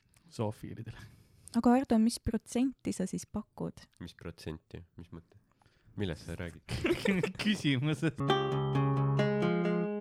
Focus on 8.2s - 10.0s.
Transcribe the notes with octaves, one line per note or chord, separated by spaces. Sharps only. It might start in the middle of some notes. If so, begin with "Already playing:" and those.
Already playing: C#3
C#2 G4
C#2
C#3
C#2
G#3
F3
G#3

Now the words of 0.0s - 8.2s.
zoofiilidele. aga Ardo, mis protsenti sa siis pakud? mis protsenti, mis mõte? millest sa räägid? küsimused.